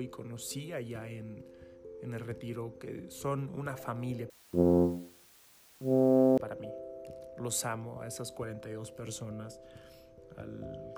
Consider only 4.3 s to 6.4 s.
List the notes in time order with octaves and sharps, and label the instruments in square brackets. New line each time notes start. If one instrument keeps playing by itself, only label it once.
[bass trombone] F2
C3